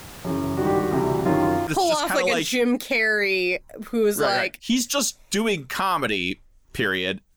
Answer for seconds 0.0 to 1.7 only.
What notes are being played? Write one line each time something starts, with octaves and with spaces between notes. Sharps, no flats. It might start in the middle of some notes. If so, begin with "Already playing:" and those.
F#2 C#3 E3
G2 D#3 G#3 F#4
G4
F#4
D2 C3 E3 G3
F#2 D#3 F#3 F4
F4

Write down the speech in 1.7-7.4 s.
didn't pull just off kinda like, a Jim Carrey who's Right, like, right. he's just doing comedy, period.